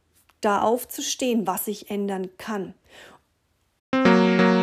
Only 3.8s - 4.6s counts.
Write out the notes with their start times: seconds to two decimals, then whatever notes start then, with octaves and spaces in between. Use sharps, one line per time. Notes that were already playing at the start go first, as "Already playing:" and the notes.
3.93 C4
4.05 F#3 A#3
4.39 F#3 A#3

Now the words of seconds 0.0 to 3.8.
da aufzustehen, was ich ändern kann.